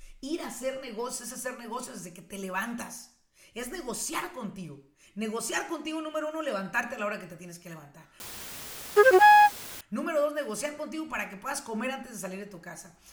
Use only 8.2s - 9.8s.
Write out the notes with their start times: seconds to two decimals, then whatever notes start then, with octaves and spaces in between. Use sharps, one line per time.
8.96 G#4
9.04 C5
9.12 F#4
9.20 G#5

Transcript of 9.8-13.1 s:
Número dos, negociar contigo para que puedas comer antes de salir de tu casa.